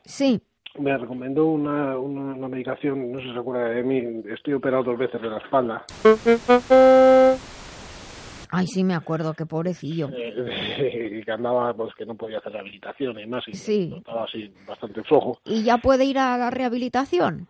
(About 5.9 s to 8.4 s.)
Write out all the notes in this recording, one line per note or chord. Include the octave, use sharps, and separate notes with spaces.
A3
A#3
B3
C4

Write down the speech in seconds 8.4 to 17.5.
Ay, sí, me acuerdo, qué pobrecillo. Eh, y que andaba, pues que no podía hacer rehabilitación y más, y Sí. estaba así bastante flojo. ¿Y ya puede ir a la rehabilitación?